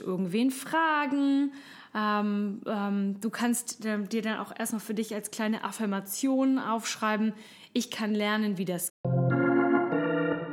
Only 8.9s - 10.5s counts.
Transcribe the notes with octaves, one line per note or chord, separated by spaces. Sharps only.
C3 F3
A#3 C#4 F4
E3 D4 A#4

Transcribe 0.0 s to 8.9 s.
irgendwen fragen, ähm, ähm, du kannst dir dann auch erstmal für dich als kleine Affirmation aufschreiben, ich kann lernen, wie das